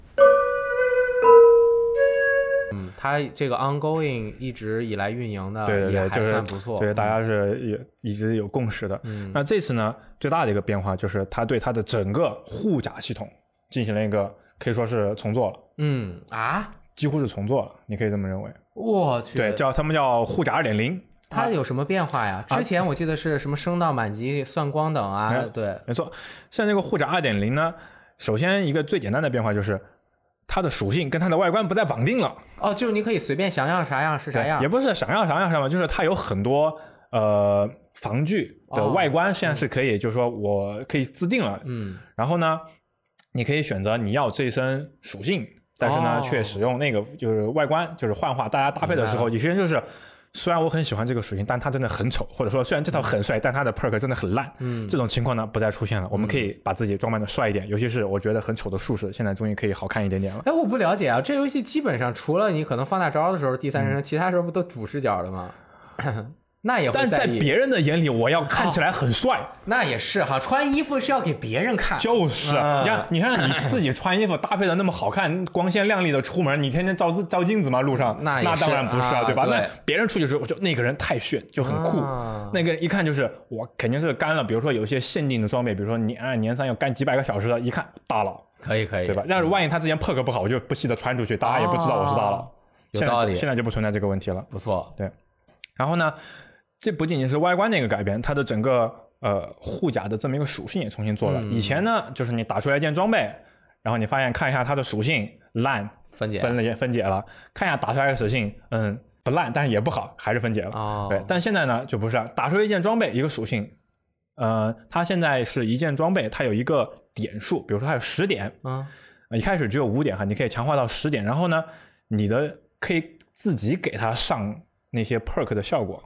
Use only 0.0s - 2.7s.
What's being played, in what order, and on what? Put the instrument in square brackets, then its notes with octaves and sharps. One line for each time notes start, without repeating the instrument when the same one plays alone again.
[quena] B4 [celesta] C#5 D6
[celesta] A#4 B5
[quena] C#5